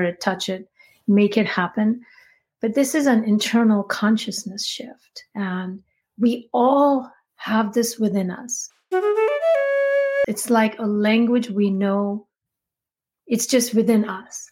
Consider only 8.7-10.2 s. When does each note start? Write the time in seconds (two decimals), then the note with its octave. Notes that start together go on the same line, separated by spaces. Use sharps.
8.92 F#4
9.02 G#4
9.15 A4
9.28 D5
9.41 E5
9.55 C#5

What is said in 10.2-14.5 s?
It's like a language we know. It's just within us.